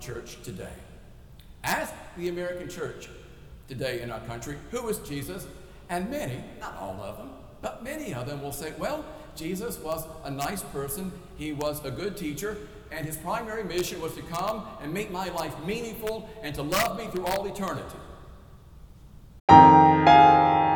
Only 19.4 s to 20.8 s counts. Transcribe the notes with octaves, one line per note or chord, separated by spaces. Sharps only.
F2 D#3 G5 A#5
F5 G#5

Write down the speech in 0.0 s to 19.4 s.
church today. Ask the American church today in our country, who is Jesus? And many, not all of them, but many of them will say, well, Jesus was a nice person, he was a good teacher, and his primary mission was to come and make my life meaningful and to love me through all eternity.